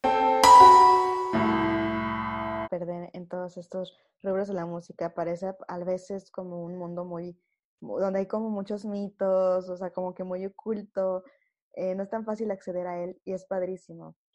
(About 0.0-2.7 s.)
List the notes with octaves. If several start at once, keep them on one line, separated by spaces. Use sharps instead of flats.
C4 A4 G5
A#5 B5
F#4
C2 A2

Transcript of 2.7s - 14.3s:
perder en todos estos rubros de la música. Parece a veces como un mundo muy, donde hay como muchos mitos, o sea, como que muy oculto. Eh, no es tan fácil acceder a él y es padrísimo